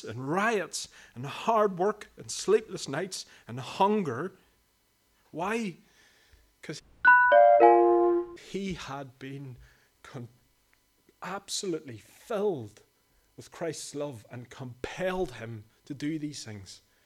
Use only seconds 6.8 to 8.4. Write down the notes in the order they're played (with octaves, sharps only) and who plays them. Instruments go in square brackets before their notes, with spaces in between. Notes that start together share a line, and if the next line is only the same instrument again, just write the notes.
[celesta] B5 F#6
[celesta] D5 [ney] F5
[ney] F4 [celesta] A#4 F5 G#5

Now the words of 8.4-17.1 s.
he had been con- absolutely filled with Christ's love and compelled him to do these things.